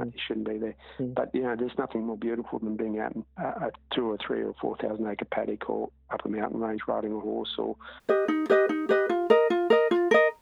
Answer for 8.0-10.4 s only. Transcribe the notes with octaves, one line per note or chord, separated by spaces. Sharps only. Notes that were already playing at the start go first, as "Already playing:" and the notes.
G4 B4 D#5
D#4
G4 B4 D#5
D#4
G4 B4 D#5
F4
A#4 D#5
F4
A#4 D#5
F4
A#4 D#5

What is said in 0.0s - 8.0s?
You shouldn't be there. But you know, there's nothing more beautiful than being out in a two or three or four thousand acre paddock or up a mountain range riding a horse or